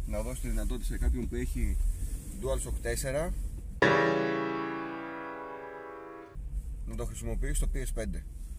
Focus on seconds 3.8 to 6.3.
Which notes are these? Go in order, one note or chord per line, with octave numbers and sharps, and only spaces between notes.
C#3 E3 G3 C#5 A6 A#6